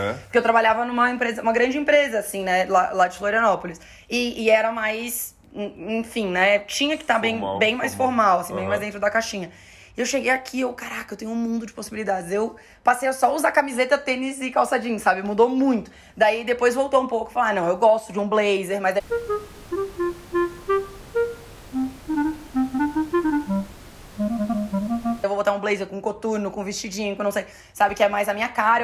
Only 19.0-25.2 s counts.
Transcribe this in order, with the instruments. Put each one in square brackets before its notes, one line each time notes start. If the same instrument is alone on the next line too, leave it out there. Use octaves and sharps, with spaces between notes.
[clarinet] A#4
G#4
F4
G4
F4
F4
G4
A#4
C4
D#4
D4
D#4
C4
C4
D4
D#4
F4
D#4
D4
G3
G#3
A#3
G#3
A#3
G#3
G3
G#3
A#3
A#3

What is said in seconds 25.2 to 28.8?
eu vou botar um blazer com coturno, com vestidinho, com não sei, sabe, que é mais a minha cara.